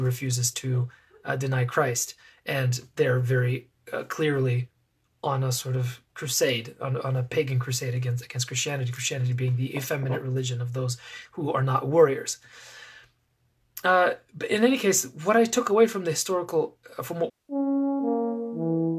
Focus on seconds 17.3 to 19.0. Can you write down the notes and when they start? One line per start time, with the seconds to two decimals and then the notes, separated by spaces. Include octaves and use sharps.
17.51 C#4
18.02 A#3
18.55 E3